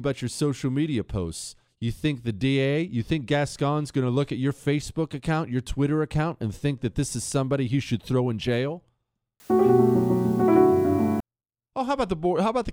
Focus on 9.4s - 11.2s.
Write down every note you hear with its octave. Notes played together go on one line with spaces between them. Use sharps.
A3 F#4
G4
B2 F#4
A3
F#3
F#3
A3
A3 F#4
E4
D3 F#4
G2
G2
A3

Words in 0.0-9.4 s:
about your social media posts. You think the DA, you think Gascon's going to look at your Facebook account, your Twitter account, and think that this is somebody he should throw in jail?